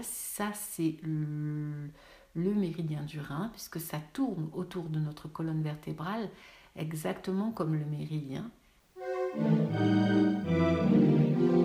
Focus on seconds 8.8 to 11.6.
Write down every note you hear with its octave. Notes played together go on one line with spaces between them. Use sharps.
F#4 C5
D#3 E3 A3 D4
A2 G3 D#4 F#5 G6
F2 E3 B4 E5 D6
D3 D#3 F3 G3 A#3
F3 B3 F4 G4